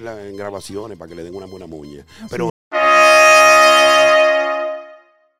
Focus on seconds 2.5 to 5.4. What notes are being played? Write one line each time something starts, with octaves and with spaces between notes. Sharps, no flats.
C#4 F4 D#5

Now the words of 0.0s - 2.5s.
la- en grabaciones para que le den una buena muña. Pero